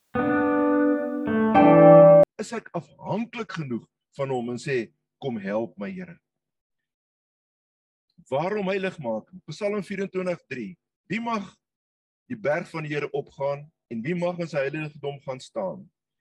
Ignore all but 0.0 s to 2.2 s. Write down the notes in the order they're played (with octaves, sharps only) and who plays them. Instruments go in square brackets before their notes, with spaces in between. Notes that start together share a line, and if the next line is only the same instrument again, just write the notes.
[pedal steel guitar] B3 D4
A3
[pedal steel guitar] E3 [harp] D4 G5